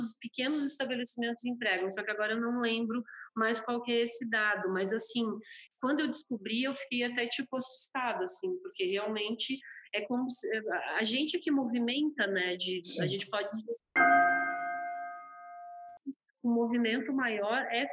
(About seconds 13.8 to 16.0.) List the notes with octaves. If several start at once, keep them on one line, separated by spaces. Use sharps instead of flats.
F5 D#6 F#6 G6 C7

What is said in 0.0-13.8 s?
os pequenos estabelecimentos entregam. Só que agora eu não lembro mais qual que é esse dado, mas assim, quando eu descobri, eu fiquei até tipo assustada, assim, porque realmente é como se, a gente que movimenta, né? De, a gente pode dizer